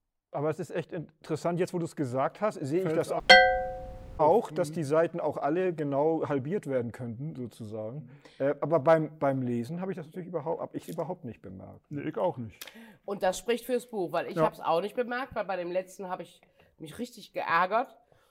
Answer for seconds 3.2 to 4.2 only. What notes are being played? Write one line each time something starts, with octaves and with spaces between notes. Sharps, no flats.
C5 F#5 G6 B6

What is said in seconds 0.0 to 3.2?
Aber es ist echt interessant, jetzt wo du es gesagt hast, sehe ich das auf,